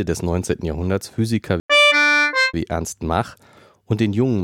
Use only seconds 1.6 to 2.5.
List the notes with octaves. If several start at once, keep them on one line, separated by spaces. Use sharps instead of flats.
D5
D4
C5